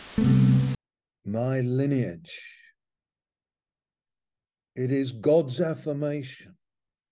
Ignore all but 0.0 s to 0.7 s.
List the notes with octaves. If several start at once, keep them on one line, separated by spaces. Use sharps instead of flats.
C3 G3 A3 B3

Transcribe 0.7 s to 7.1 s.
my lineage. It is God's affirmation